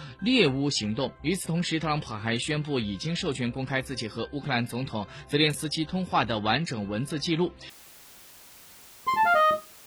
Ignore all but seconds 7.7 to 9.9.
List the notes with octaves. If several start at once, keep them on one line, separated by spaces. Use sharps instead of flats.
C6
A5
F5
D#5